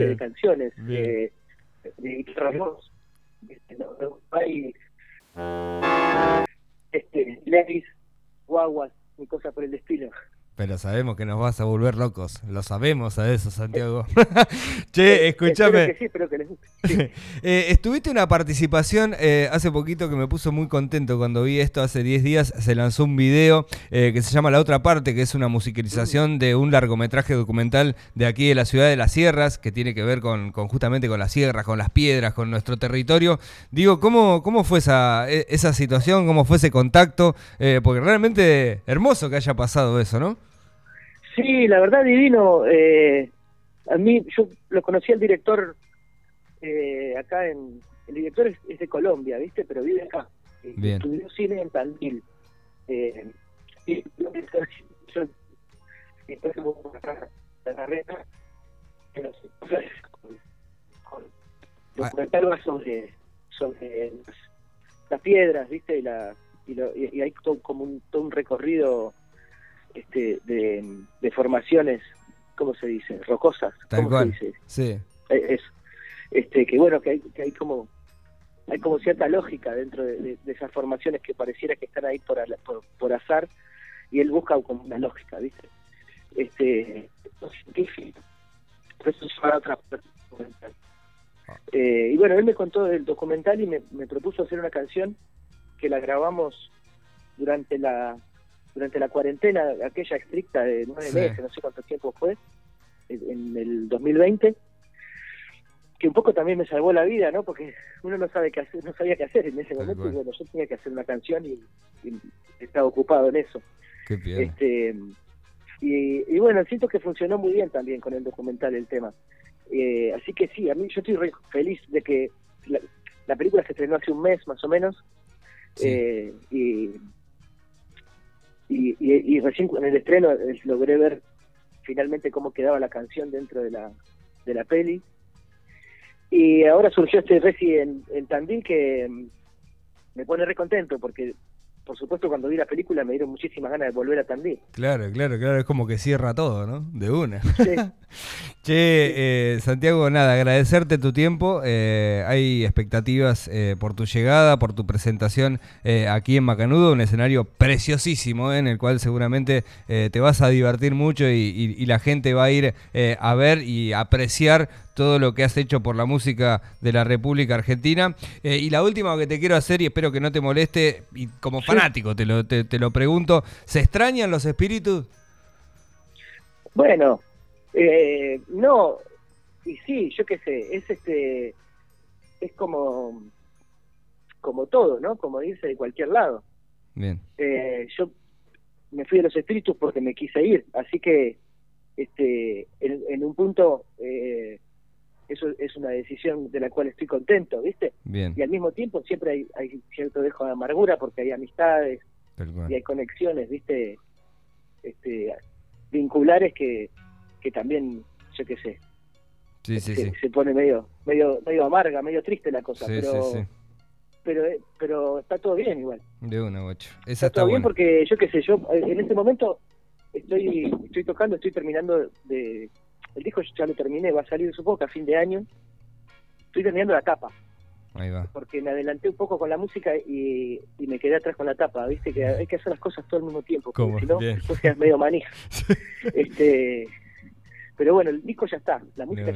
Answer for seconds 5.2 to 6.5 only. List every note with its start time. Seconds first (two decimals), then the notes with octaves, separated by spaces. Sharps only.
5.36 F2
5.82 E3 C#4 F4 G#4 C#5 A5
6.13 D2 E3 G3 A#3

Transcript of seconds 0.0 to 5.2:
Bien. De canciones, eh, de guitarra voz. ¿viste? No, no hay